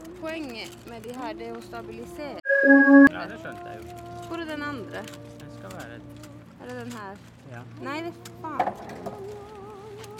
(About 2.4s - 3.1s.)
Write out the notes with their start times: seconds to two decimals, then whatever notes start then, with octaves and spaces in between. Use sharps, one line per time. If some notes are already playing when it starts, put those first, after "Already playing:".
2.46 C#5 G#6
2.64 C#4
2.82 C#4